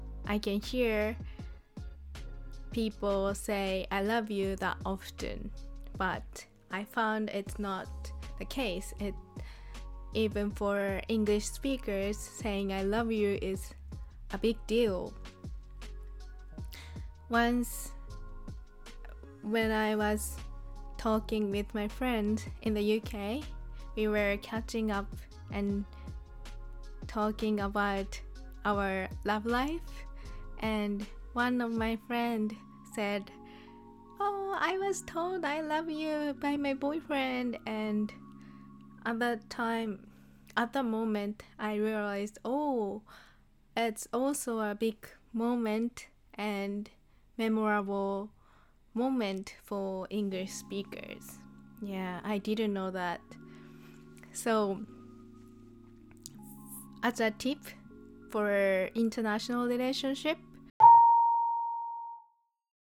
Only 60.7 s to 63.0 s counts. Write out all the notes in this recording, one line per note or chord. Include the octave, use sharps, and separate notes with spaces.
A5 A#5